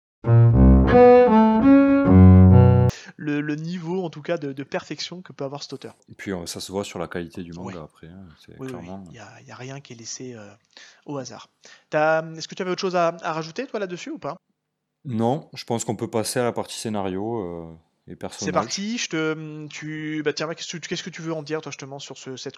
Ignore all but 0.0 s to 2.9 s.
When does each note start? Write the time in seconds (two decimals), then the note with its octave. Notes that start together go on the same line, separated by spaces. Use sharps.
0.24 A#2
0.54 C2
0.88 B3
1.30 A3
1.63 C#4
2.04 F#2
2.50 B2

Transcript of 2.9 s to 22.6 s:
le, niveau, en tout cas, de, perfection que peut avoir cet auteur. Et puis euh, ça se voit sur la qualité du manga après. Hein, oui, il n'y a, rien qui est laissé au hasard. Est-ce que tu avais autre chose à, rajouter, toi, là-dessus ou pas? Non, je pense qu'on peut passer à la partie scénario. et C'est parti. Je te, tu, bah, tiens, qu'est-ce que tu veux en dire, toi, justement, sur cette